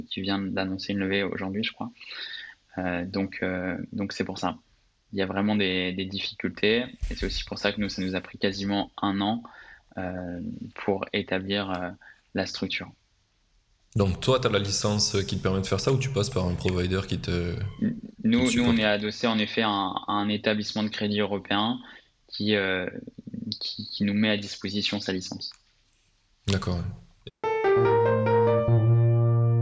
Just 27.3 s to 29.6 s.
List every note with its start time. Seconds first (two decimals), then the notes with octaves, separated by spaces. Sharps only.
27.44 A4
27.64 G4
27.76 A#2
27.85 A2 A#4
28.05 C5
28.26 A#4
28.47 D5
28.68 A#2
28.77 A2
28.86 A#2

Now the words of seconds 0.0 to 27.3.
qui vient d'annoncer une levée aujourd'hui, je crois. Euh, donc, euh, donc c'est pour ça. Il y a vraiment des, difficultés et c'est aussi pour ça que nous, ça nous a pris quasiment un an pour établir la structure. Donc toi, tu as la licence qui te permet de faire ça ou tu passes par un provider qui te... Nous, nous on est adossé en effet à un, établissement de crédit européen qui, qui, nous met à disposition sa licence. D'accord.